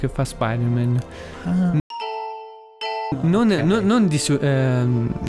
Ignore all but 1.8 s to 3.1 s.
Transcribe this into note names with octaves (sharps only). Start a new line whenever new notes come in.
A#5
A4 E5 G5 A5
A4 E5 G5 A5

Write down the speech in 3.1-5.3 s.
non, ok. non- non di ehm,